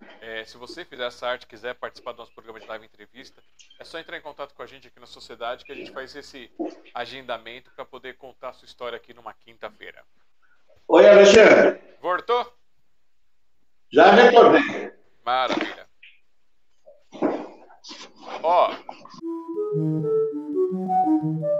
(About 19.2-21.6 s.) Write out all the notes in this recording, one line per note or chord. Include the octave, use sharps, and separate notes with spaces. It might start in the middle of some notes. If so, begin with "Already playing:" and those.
E4
G#4
D#3
A4
D4
F#4
F#3
F#5
D#4
D#3
D5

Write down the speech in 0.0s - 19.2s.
é, se você fizer essa arte e quiser participar do nosso programa de live entrevista, é só entrar em contato com a gente aqui na sociedade que a gente faz esse agendamento para poder contar a sua história aqui numa quinta-feira. Oi, Alexandre. Voltou? Já retornei. Maravilha. Ó,